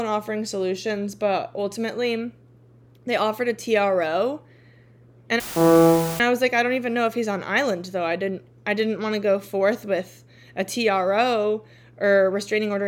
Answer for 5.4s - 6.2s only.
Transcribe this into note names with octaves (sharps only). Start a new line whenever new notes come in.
E3